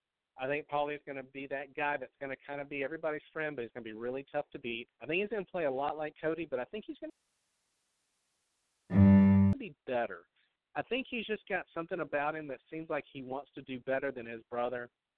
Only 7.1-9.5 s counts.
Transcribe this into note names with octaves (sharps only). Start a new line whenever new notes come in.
G2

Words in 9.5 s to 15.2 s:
to be better. I think he's just got something about him that seems like he wants to do better than his brother.